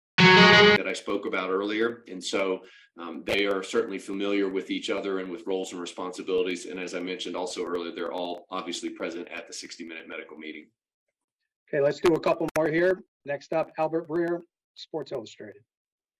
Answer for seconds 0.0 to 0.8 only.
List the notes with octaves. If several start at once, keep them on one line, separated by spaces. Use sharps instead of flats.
F#3
G#3
G#3